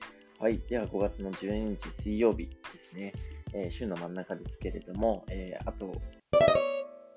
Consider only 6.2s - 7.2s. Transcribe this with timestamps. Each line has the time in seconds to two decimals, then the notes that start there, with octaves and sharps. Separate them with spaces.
6.33 D5
6.41 E5
6.48 D#5
6.55 C#5